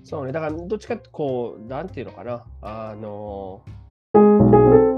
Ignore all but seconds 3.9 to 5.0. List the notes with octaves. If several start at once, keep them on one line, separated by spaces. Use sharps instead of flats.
G#3 G#4
B1
G#4
C4
A4